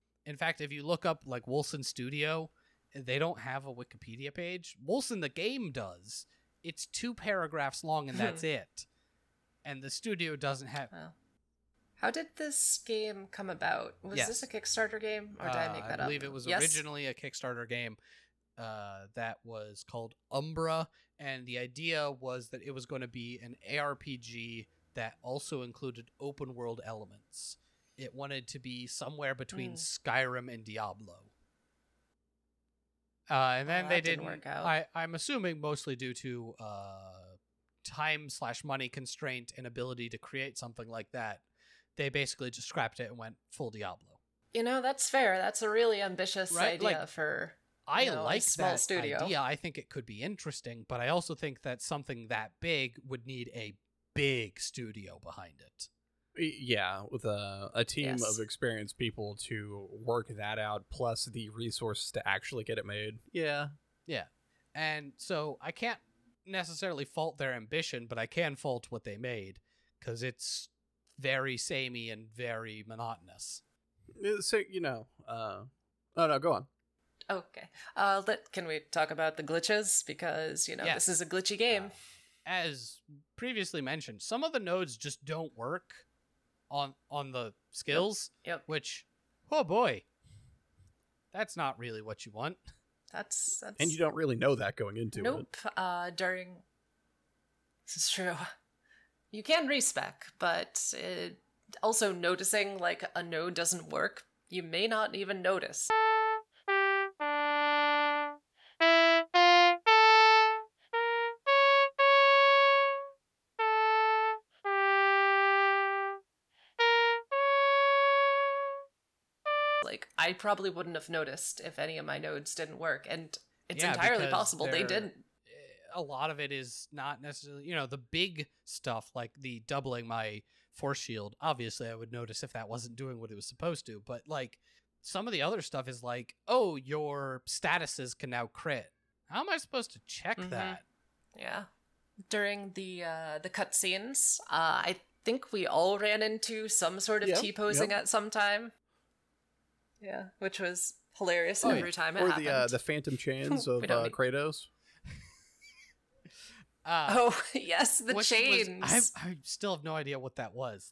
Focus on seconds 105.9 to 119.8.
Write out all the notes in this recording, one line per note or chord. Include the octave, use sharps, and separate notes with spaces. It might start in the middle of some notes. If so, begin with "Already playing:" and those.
Already playing: A4
G4
D4
E4
F4
A4
A#4
C#5
C#5
A4
G4
A#4
C#5
D5